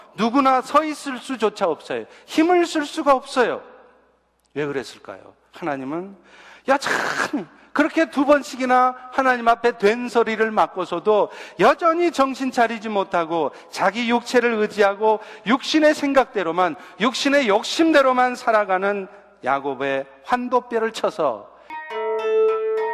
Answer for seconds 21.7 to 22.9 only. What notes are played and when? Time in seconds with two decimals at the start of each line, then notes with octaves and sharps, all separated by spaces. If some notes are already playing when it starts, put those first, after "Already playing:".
Already playing: D#4
21.90 A3
22.19 A4
22.48 A3
22.77 D#4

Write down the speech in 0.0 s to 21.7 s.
누구나 서 있을 수조차 없어요. 힘을 쓸 수가 없어요. 왜 그랬을까요? 하나님은, 야, 참, 그렇게 두 번씩이나 하나님 앞에 된 소리를 맞고서도 여전히 정신 차리지 못하고 자기 육체를 의지하고 육신의 생각대로만, 육신의 욕심대로만 살아가는 야곱의 환도뼈를 쳐서